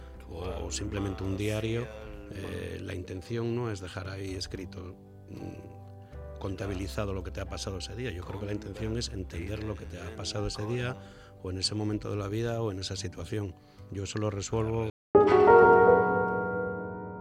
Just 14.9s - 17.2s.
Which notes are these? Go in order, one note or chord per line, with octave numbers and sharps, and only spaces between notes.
G#4
F#4
A#4
A#4
B4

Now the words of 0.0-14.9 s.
o, simplemente un diario, eh, la intención no es dejar ahí escrito mm, contabilizado lo que te ha pasado ese día. Yo creo que la intención es entender lo que te ha pasado ese día, o en ese momento de la vida o en esa situación. Yo eso lo resuelvo